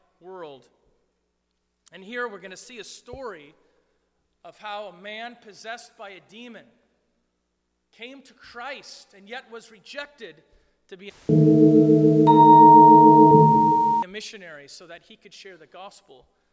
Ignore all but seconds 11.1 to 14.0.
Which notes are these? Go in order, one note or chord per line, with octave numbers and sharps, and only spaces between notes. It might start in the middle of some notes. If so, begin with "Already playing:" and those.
D#3 A3
A#5